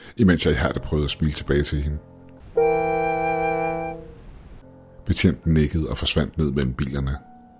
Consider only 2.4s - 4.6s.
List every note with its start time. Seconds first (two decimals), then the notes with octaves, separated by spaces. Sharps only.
2.57 E3 A#4 G5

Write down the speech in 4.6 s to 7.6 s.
Betjenten nikkede og forsvandt ned mellem bilerne.